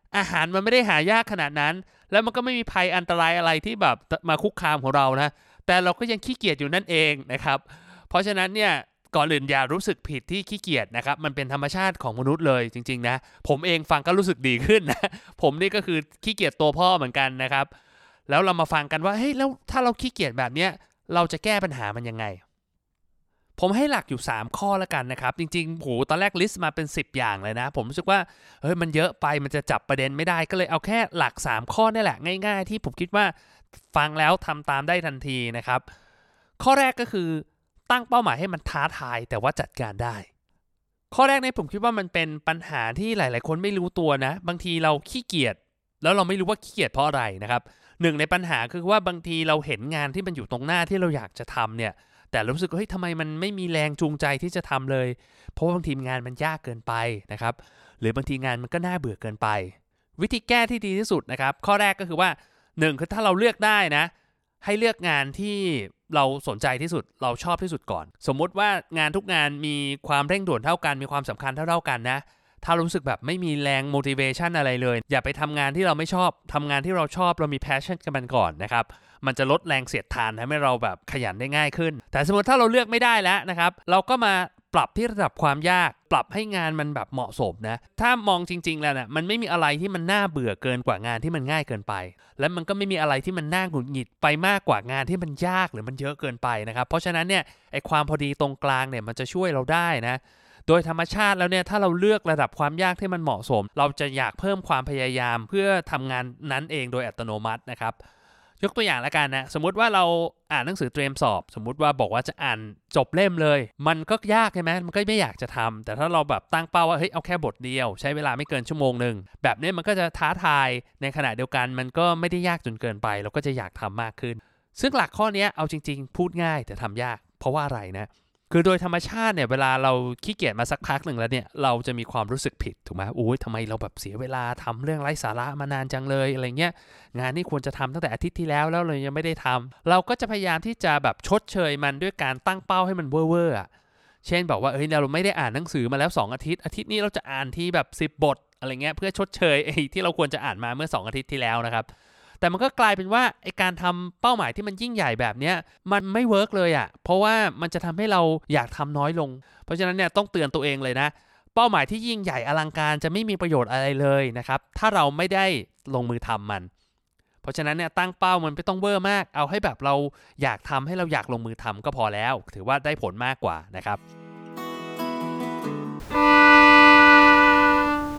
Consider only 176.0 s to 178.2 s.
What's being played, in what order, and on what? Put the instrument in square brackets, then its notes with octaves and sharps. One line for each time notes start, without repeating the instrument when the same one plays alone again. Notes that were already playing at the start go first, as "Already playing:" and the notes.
[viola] D4 [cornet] B4